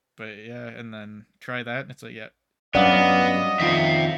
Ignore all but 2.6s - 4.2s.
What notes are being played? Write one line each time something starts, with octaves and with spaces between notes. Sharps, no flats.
G2 F#3 B3 C#4 D5 D#5 F5 F#5
F2 D#3 F4 E5 G5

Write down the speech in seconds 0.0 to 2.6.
But yeah, and then try that, and it's like, yeah,